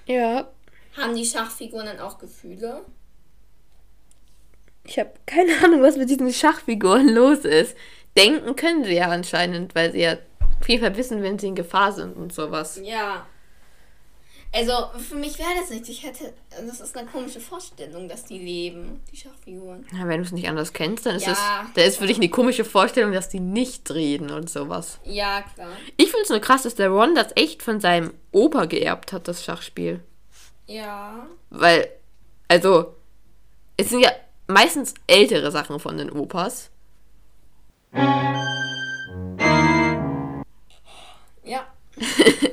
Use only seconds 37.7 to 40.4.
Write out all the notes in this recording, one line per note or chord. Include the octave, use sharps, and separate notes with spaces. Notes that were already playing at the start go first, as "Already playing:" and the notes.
C3 C#4
G6
F#2
E2 D#3 A#3 D#4 E4 C7
C#2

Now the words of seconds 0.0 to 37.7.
Ja. Haben die Schachfiguren dann auch Gefühle? Ich habe keine Ahnung, was mit diesen Schachfiguren los ist. Denken können sie ja anscheinend, weil sie ja auf jeden Fall wissen, wenn sie in Gefahr sind und sowas. Ja. Also, für mich wäre das nichts. Ich hätte. Das ist eine komische Vorstellung, dass die leben, die Schachfiguren. Na, wenn du es nicht anders kennst, dann ist Ja. es. Da ist für dich eine komische Vorstellung, dass die nicht reden und sowas. Ja, klar. Ich finde es nur krass, dass der Ron das echt von seinem Opa geerbt hat, das Schachspiel. Ja. Weil, also, es sind ja meistens ältere Sachen von den Opas.